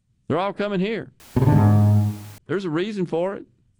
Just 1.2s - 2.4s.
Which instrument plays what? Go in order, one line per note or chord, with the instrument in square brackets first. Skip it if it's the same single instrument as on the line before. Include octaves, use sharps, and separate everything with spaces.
[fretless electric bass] B2
C3
D3
G#2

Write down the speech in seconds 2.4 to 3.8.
There's a reason for it.